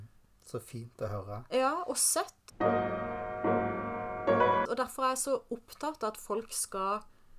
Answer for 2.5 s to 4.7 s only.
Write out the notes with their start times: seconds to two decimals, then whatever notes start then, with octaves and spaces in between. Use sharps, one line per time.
2.60 G#2 F#3 A#3 D#5
3.44 G#2 F#3 A#3
4.27 G#2 F#3 A#3 C#5
4.40 B4